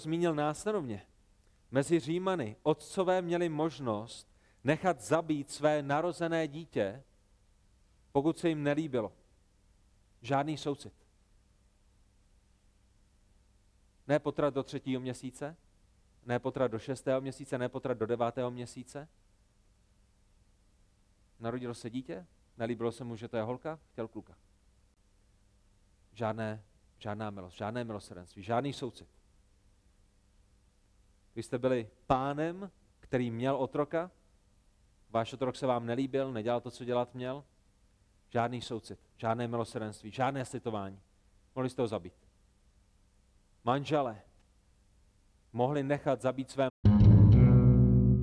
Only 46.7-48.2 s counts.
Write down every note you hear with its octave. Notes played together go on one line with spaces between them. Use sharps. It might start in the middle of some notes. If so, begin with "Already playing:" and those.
G#2
A1 G2
C2 B2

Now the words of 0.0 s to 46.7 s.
zmínil následovně. Mezi Římany otcové měli možnost nechat zabít své narozené dítě, pokud se jim nelíbilo. Žádný soucit. Ne potrat do třetího měsíce, ne potrat do šestého měsíce, ne potrat do devátého měsíce. Narodilo se dítě, nelíbilo se mu, že to je holka, chtěl kluka. Žádné, žádná milost, žádné milosrdenství, žádný soucit. Vy jste byli pánem, který měl otroka, váš otrok se vám nelíbil, nedělal to, co dělat měl, žádný soucit, žádné milosrdenství, žádné slitování. Mohli jste ho zabít. Manžele mohli nechat zabít své